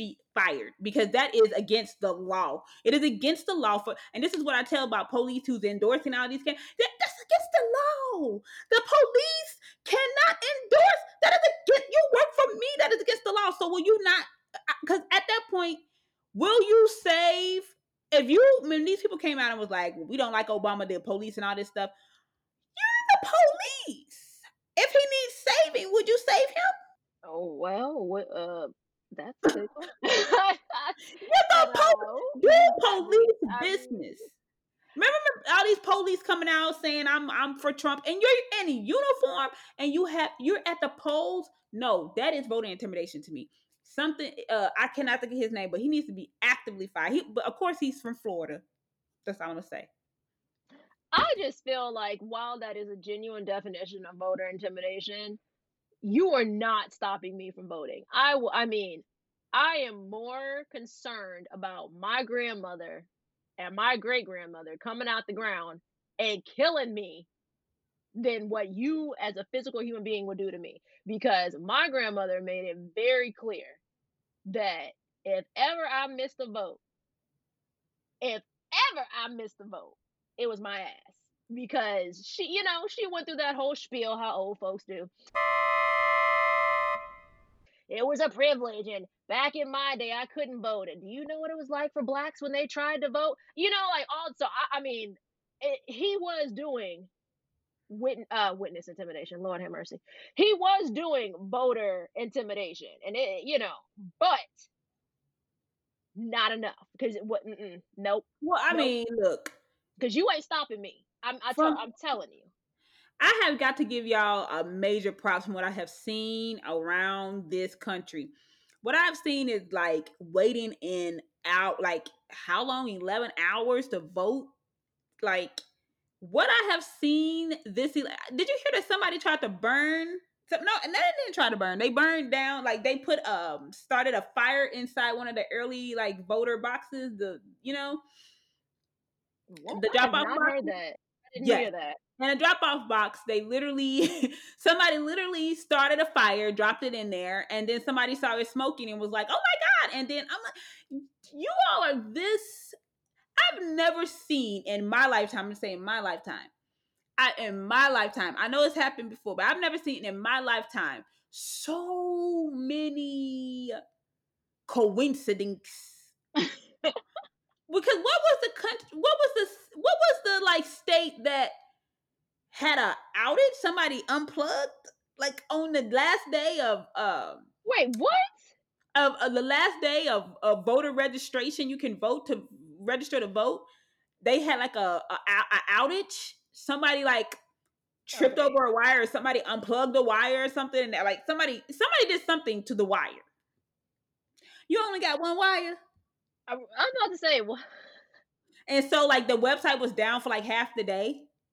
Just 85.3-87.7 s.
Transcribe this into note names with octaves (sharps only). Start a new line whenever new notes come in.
D5 E5 C6 D#6